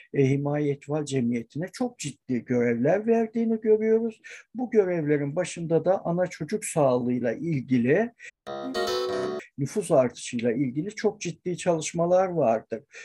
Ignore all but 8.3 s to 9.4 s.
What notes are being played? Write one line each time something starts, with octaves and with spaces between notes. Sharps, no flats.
C#2
C4
G#3 A#3 C#4 F#4
C4 F#4 A4 B4
G2 C3
D2